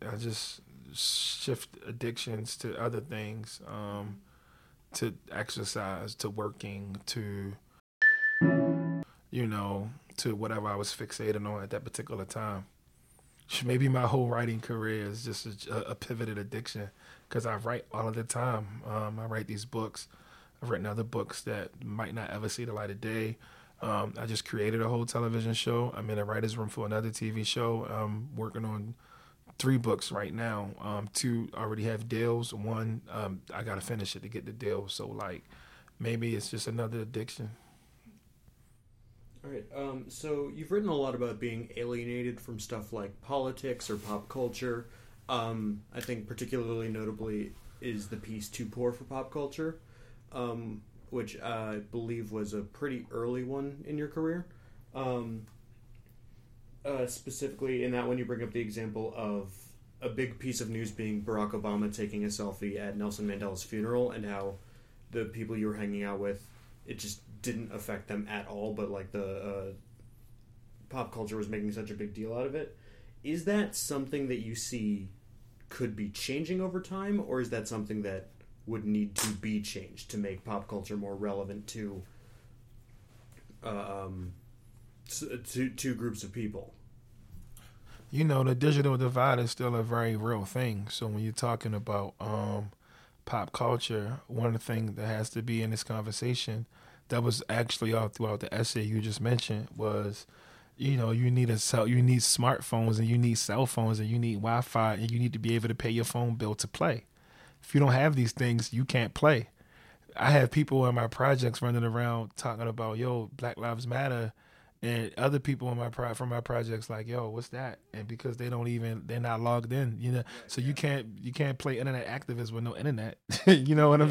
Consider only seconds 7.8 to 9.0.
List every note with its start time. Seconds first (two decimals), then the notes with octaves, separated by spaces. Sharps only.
8.02 A6
8.41 E3 C#4 E4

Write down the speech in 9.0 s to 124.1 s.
you know, to whatever I was fixated on at that particular time. Maybe my whole writing career is just a, a pivoted addiction because I write all of the time. Um, I write these books. I've written other books that might not ever see the light of day. Um, I just created a whole television show. I'm in a writer's room for another TV show. I'm working on three books right now. Um, two already have deals. One, um, I got to finish it to get the deal. So, like, maybe it's just another addiction. All right. Um, so you've written a lot about being alienated from stuff like politics or pop culture. Um, I think particularly notably is the piece "Too Poor for Pop Culture," um, which I believe was a pretty early one in your career. Um, uh, specifically, in that one, you bring up the example of a big piece of news being Barack Obama taking a selfie at Nelson Mandela's funeral, and how the people you were hanging out with it just didn't affect them at all. But like the uh, pop culture was making such a big deal out of it. Is that something that you see could be changing over time, or is that something that would need to be changed to make pop culture more relevant to uh, um, to two groups of people? You know, the digital divide is still a very real thing. So when you're talking about um, pop culture, one of the things that has to be in this conversation that was actually all throughout the essay you just mentioned was you know you need a cell you need smartphones and you need cell phones and you need wi-fi and you need to be able to pay your phone bill to play. If you don't have these things you can't play. I have people in my projects running around talking about yo black lives matter and other people in my pro- from my projects like yo what's that? And because they don't even they're not logged in you know? So you can't you can't play internet activists with no internet you know what i'm